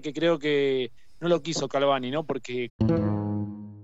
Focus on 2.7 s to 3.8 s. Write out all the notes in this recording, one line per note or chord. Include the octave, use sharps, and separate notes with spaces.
A2
E3
G#2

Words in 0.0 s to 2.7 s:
que creo que no lo quiso Calvani, ¿no? Porque